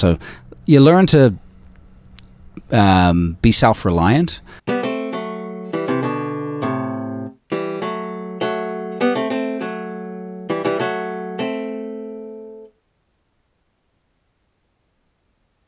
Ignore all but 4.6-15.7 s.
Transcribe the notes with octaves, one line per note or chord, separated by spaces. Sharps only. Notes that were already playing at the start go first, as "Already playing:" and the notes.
G3 B3
A3 C4
F#3 A3
E3 G3
C3 E3
B2 D3
A2 C3
E3 G3
F#3 A3
F#3 A3
G3 B3
A3 C4
A3 C4
F#3 A3
E3 G3
E3 G3
F#3 A3
A3 C4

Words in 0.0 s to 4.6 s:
So you learn to um, be self reliant,